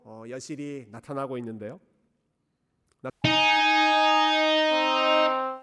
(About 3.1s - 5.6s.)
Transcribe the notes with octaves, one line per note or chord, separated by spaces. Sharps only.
D#4 G#5
C4